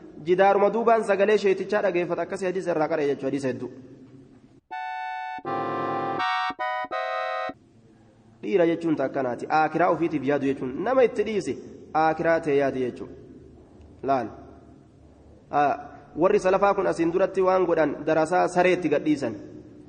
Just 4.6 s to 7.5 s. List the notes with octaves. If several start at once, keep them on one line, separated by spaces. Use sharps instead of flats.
F#5 A5
A2 D3 D#3 C4 F4 G4
F#5 A#5 C#6 D6 E6 G6
D#5 F#5 B5
C5 D#5 E5 F#5 D#6 E6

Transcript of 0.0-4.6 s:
jidaaruma duubaan sagalee shaytichaa dhageeffata akkasii hadiisa irraa qara'e jechuu hadiisa hedduu